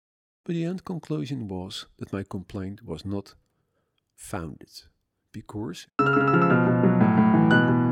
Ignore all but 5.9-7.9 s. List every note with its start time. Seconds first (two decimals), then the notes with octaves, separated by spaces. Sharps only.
5.99 C#3 E6
6.06 F6
6.13 E6
6.16 C#3 F6
6.28 E6
6.33 F3 F6
6.42 E6
6.50 B2 F6
6.67 B2
6.83 F#3
7.01 A2
7.17 A2
7.34 E3
7.51 B2 F#6
7.68 B2